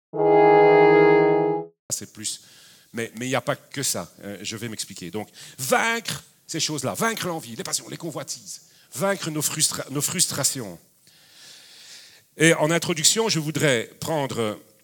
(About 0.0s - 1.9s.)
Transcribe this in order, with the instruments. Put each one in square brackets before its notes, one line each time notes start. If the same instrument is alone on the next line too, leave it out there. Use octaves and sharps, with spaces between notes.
[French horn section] D#3 E3 G#4